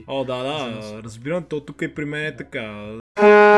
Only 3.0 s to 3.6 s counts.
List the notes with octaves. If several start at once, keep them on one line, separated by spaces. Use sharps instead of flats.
G#3